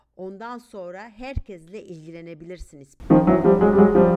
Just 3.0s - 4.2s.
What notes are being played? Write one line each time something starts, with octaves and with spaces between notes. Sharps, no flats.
D#3 F3
E3 F#3
F3 G3
F#3 G#3
G3
F#3 G#3
F3 G3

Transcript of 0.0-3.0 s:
ondan sonra herkesle ilgilenebilirsiniz.